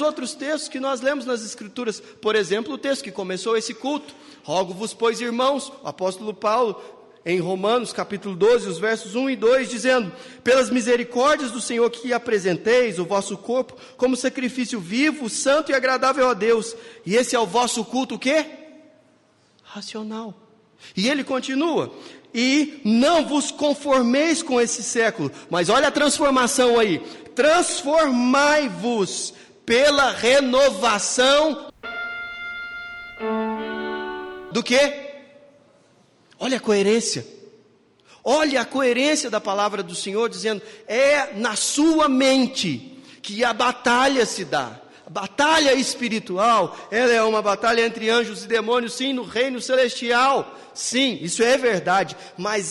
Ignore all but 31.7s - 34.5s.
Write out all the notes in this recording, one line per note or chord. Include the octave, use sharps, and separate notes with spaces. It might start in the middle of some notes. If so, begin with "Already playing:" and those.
F5
A3 A4
D4 F#4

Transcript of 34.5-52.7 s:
do que? Olha a coerência. Olha a coerência da palavra do Senhor dizendo: é na sua mente que a batalha se dá. Batalha espiritual, ela é uma batalha entre anjos e demônios, sim, no reino celestial. Sim, isso é verdade, mas